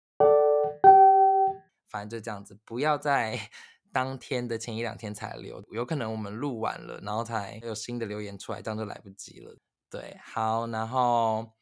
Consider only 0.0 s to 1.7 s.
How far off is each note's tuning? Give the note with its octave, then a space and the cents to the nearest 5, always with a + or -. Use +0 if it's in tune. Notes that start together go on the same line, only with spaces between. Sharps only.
A4 +0 D5 +0 F#5 +40
G4 +0 G5 -30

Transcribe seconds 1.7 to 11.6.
反正就这样子，不要在当天的前一两天才留，有可能我们录完了，然后才有新的留言出来，这样就来不及了。对，好，然后。